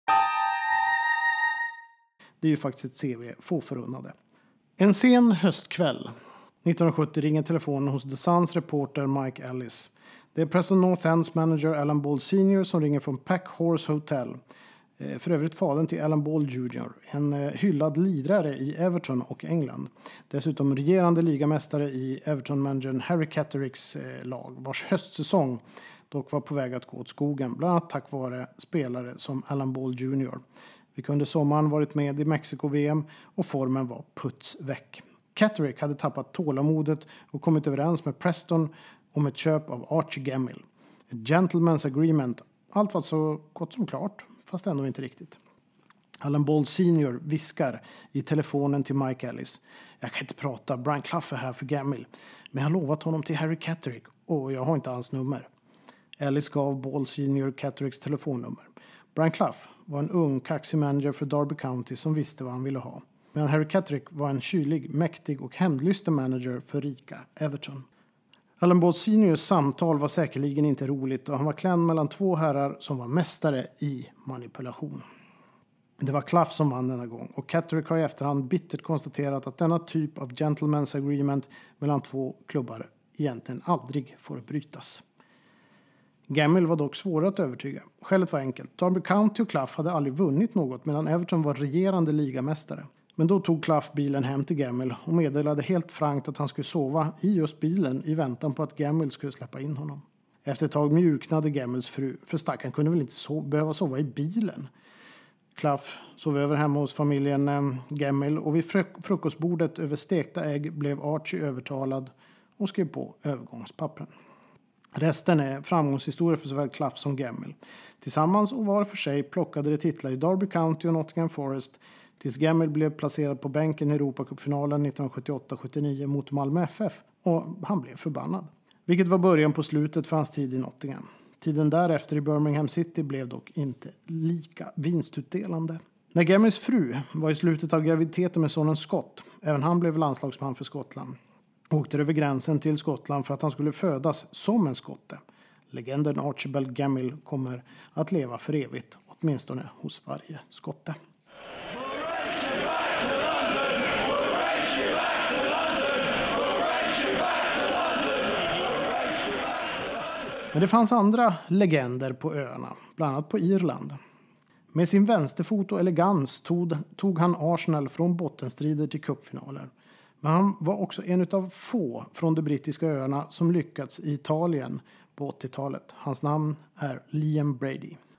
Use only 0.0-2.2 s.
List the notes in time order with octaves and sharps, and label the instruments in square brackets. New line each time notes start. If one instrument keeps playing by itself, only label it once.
[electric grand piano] G5 A5 D#6 [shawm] A#5